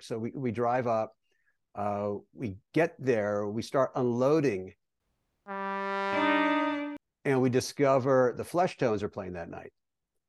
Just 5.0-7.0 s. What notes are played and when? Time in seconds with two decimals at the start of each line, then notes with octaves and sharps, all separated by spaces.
5.49 G3
6.13 D4 D#4